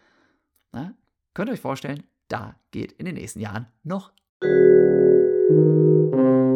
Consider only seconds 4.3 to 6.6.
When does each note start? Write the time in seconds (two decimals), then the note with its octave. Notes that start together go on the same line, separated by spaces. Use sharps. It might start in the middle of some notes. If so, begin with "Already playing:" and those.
4.42 D#1 F#4 G#4 B4
5.49 D#3
6.12 C3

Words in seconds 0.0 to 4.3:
Na, könnt ihr euch vorstellen, da geht in den nächsten Jahren noch